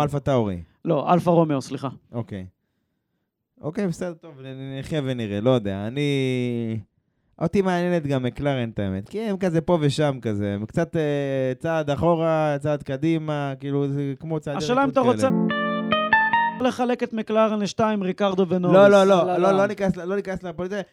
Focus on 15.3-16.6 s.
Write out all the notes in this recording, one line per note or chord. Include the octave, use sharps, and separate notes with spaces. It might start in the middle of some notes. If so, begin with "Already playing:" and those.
Already playing: F3 A3 C#4
D5
D#5
A5
A#5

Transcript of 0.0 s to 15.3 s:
אלפה טאורי? לא, אלפא רומאו, סליחה. אוקיי. אוקיי, בסדר, טוב, נחיה ונראה, לא יודע. אני... אותי מעניינת גם מקלרן, את האמת. כי הם כזה פה ושם כזה. הם קצת אה, צעד אחורה, צעד קדימה, כאילו, זה כמו צעדי השאלה אם אתה רוצה.